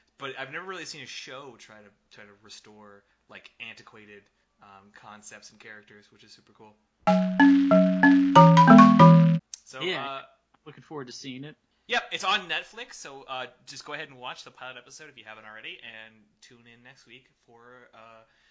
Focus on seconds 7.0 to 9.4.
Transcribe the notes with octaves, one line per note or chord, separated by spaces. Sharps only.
F#3 G#5
C#4
F#3
C#4
E3 A#5
B5
G#3 B3
C#6
E3 B5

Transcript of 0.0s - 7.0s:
But I've never really seen a show try to try to restore like antiquated um, concepts and characters, which is super cool.